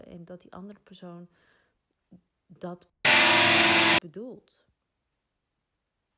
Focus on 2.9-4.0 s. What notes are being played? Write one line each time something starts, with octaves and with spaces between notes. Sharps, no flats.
F2 A2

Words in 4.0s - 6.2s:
bedoelt.